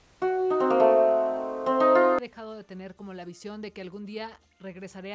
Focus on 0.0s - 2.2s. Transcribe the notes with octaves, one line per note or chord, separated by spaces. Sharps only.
F#4
D#4
C4
A#3
A3
C4
D#4
F4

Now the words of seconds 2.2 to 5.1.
dejado de tener como la visión de que algún día regresaré